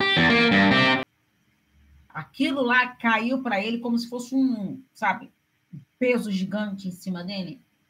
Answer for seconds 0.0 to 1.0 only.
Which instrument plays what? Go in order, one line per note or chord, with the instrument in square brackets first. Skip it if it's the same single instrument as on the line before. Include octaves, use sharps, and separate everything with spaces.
[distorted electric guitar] G4
E2
A#3
G2
C4 G4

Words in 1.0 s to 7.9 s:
Aquilo lá caiu para ele como se fosse um, sabe, peso gigante em cima dele.